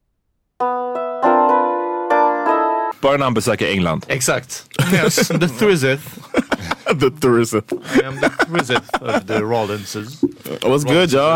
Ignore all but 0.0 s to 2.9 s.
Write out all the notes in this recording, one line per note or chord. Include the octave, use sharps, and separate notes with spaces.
B3
E5
C4 D4 F4 A#4
B4 B5
A#3 D4 D6
E4 A4 D#5 E5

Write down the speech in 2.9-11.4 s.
bara när han besöker England. Exakt. Yes, the Thrizith. the Thurseth. I am the Thrizith of the Rollinses. What's good, y'all?